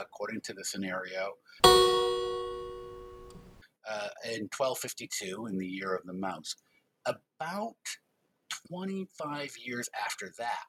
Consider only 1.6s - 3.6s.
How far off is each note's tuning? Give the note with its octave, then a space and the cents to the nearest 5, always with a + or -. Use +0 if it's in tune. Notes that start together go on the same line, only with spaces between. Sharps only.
F#4 -5 A#4 +45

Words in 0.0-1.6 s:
according to the scenario,